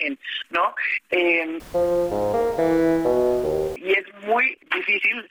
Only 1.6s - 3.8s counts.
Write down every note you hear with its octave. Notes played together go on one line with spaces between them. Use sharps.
F3
G#2
A#3
E3
B2
D#2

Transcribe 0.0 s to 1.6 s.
en ¿no? Eh,